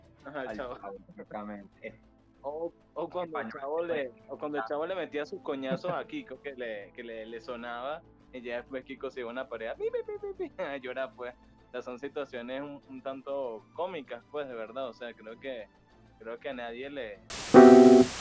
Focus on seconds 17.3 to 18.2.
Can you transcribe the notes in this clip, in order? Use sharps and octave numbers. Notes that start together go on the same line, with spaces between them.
B3 C4 F#4 G4 E5